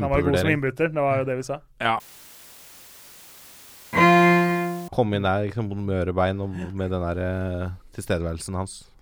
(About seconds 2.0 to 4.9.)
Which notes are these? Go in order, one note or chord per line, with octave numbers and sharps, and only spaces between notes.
F3 F4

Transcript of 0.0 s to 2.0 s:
Han var god som innbytter. Det var jo det vi sa. ja.